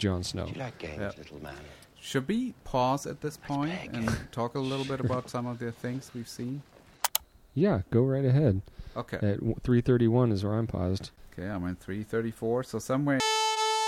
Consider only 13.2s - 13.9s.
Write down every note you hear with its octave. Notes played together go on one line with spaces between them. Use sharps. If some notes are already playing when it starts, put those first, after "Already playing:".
Already playing: A4
A4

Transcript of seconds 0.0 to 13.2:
Jon Snow. Do you like games, Yeah. little man? Should we pause at this point play a and talk a little bit about some of the things we've seen? Yeah, go right ahead. Okay. At 331 is where I'm paused. Okay, I'm in 334, so somewhere